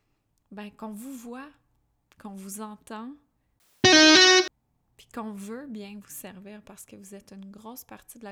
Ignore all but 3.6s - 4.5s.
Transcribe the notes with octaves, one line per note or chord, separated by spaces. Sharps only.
F#4
D#4
F#4